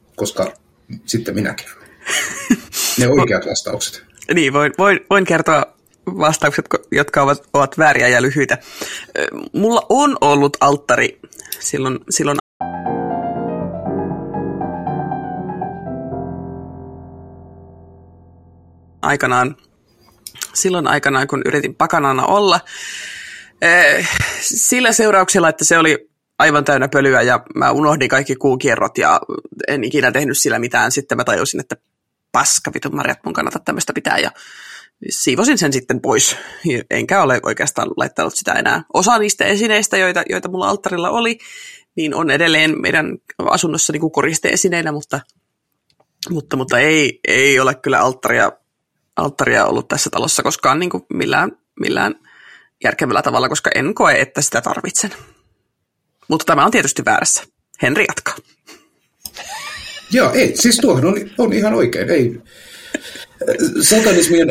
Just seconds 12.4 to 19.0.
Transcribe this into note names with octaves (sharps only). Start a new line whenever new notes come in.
F2 G5
G#5
C#3 F3 A#3 G5
F#5
F2 F5
F5
C#3 F3 A#3 F5
D#5
F#1 D5
E5
F#2 C#3 E3 G3 G5
G#5
F#1 G#5
F#2 C#3 E3 G3 G#5
F2 G5
G#5
D3 F#3 G5
G5
F2 G5
F#5
D3 F#3
G#5
F1 G5
E2 C3 E5
F1 F5